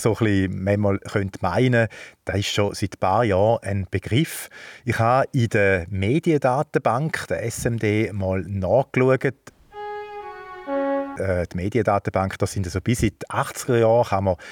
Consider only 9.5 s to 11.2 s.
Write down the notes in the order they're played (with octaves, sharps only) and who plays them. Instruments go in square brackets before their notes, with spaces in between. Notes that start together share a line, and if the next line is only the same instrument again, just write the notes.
[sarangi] G#4
F#4
[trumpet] C#4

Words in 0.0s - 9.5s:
so ein bisschen manchmal könnte meinen. Das ist schon seit ein paar Jahren ein Begriff. Ich habe in der Mediendatenbank, der SMD, mal nachgeschaut.